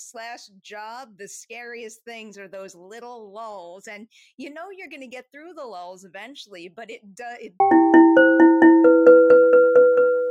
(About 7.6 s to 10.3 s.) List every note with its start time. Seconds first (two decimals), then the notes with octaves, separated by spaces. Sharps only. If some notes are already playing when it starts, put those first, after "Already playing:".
Already playing: G4 G5
7.71 E4
7.94 E4
8.17 C5
8.40 E4
8.62 E4
8.84 B4
9.07 B4
9.30 B4
9.53 B4
9.75 B4
9.97 B4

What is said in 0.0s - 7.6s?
slash job, the scariest things are those little lulls. And you know you're going to get through the lulls eventually, but it do, it